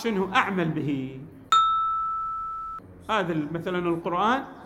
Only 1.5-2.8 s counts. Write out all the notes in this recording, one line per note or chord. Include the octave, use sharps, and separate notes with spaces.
E6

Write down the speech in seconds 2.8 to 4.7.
هذا مثلا القرآن